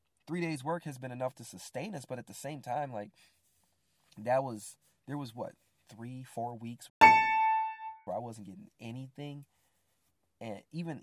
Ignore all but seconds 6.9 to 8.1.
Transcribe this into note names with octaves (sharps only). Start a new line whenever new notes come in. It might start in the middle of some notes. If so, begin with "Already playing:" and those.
A5 C#7